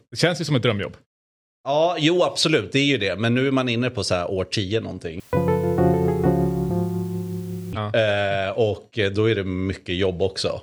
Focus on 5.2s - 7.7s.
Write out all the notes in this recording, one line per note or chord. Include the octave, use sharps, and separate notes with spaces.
F#2 C#3 F3 B4
A4
F4
F2 C#3 F3 F#4
A4
G#4
C#2 C#3 F3 F#4
G#2 F3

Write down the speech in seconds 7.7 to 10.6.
Ja. Eh, och då är det mycket jobb också.